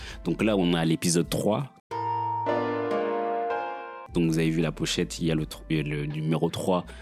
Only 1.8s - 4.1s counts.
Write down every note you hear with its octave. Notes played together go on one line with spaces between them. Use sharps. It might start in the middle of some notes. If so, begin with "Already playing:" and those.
A2 A#4
A#2 B3 D4 F4 D5 E5
G#3 A#3 C#4
A#4 C5 G#5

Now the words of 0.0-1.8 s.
Donc là, on a l'épisode 3.